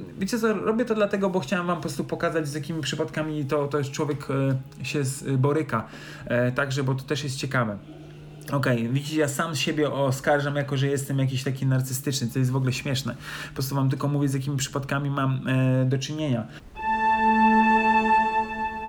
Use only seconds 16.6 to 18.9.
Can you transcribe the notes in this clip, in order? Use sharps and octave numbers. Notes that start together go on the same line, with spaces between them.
A3 A5